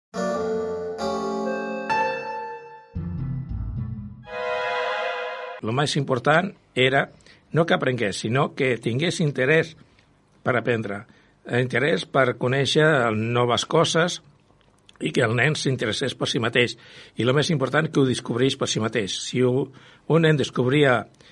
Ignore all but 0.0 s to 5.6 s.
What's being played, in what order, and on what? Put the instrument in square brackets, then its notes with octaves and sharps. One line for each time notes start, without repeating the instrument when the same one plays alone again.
[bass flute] F#3 [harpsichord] A3 A#3 D4
[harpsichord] F2 [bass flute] A4
[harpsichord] F3 C#4 G4 [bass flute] A3
[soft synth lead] C5
[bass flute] A#4 [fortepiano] A5
[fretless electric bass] F2 D3 E3 F3
F1 C3 E3 B3
A1 F#2 A2
B2 G#3 A3
[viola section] B4 C5 D#5 F5 G#5